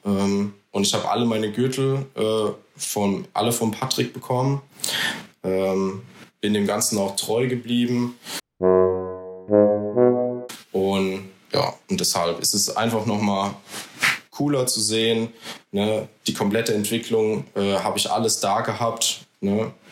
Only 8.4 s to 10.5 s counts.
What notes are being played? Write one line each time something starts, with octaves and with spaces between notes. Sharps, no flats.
F#2
G#2
B2